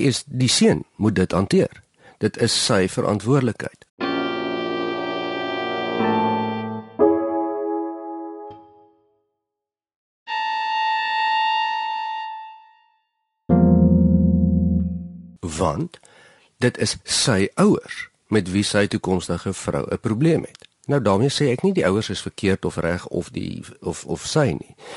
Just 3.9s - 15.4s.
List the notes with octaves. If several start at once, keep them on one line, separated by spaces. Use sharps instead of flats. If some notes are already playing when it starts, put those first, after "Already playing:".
A#1 F#2 C#4 F4 G4
A2 A#4 A5
E4 G#4 C#5
A5 A#5
E2 F3 G3 A#3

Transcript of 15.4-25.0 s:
want dit is sy ouers met wie sy toekomstige vrou 'n probleem het. Nou daarmee sê ek nie die ouers is verkeerd of reg of die of of sy nie,